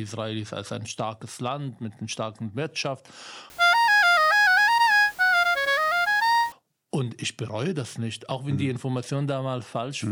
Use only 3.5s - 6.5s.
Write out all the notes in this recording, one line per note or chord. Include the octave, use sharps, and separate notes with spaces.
F5
A#5
G#5
F5
D#5
G#5
F#5
G#5
A#5
A#5
G#5
F#5
F5
F5
C#5
C#5
D#5
F5
G#5
A#5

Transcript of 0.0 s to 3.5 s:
Israelis als ein starkes Land mit einer starken Wirtschaft.